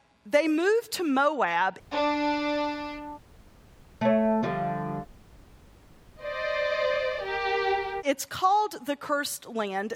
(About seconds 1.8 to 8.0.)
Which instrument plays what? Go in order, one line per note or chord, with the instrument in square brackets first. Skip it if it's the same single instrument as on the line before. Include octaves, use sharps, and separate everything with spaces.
[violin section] D4
[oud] A3 C#5
D3 F3 G3
[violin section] C5 D5 D#5
G4 A#4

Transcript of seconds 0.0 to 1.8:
They moved to Moab.